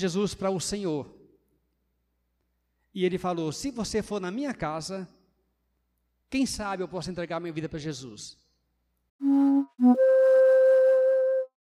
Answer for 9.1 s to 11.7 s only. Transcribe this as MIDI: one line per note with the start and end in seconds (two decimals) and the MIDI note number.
9.22 9.59 61
9.80 9.95 59
9.97 11.40 72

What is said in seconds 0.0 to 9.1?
Jesus para o Senhor. E ele falou: Se você for na minha casa, quem sabe eu posso entregar minha vida para Jesus.